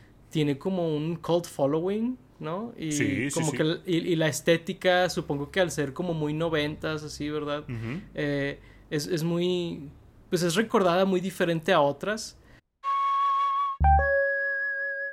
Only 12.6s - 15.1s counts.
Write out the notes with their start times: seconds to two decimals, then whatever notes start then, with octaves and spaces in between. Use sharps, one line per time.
12.85 C#6
13.81 D2 G5
13.99 C#5 G#6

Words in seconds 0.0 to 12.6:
tiene como un cult following, ¿no? Y como que y, la estética, supongo que al ser como muy noventas, así, ¿verdad? Eh, es, muy. Pues es recordada muy diferente a otras.